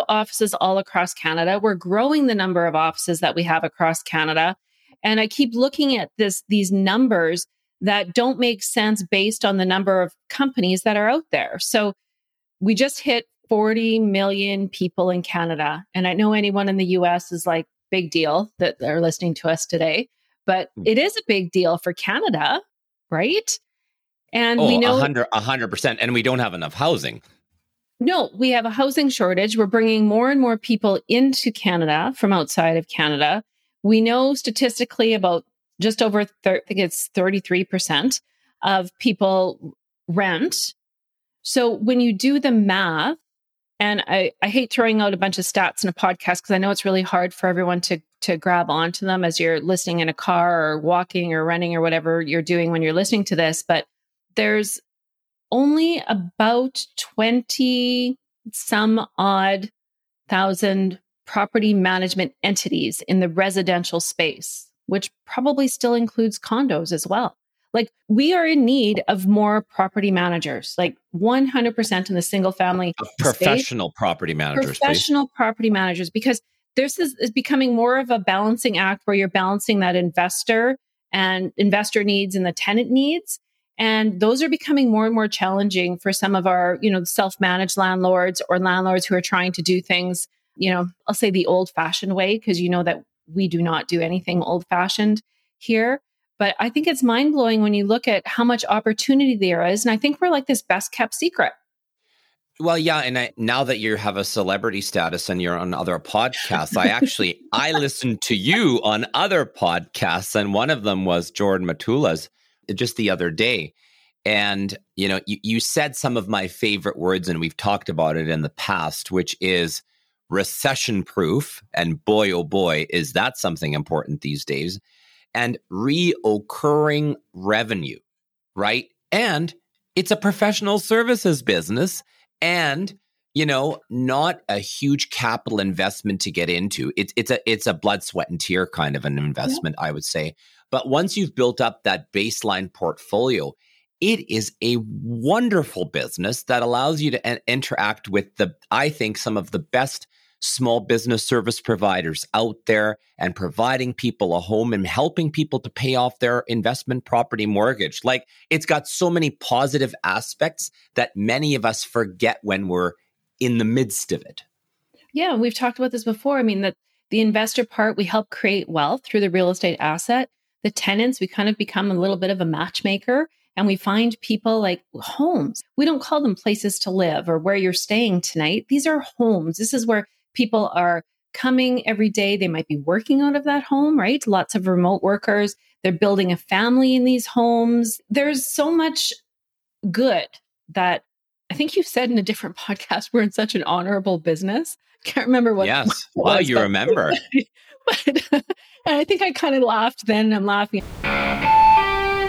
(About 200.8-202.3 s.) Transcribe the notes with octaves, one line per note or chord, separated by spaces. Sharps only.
C#2
E2 A5
G4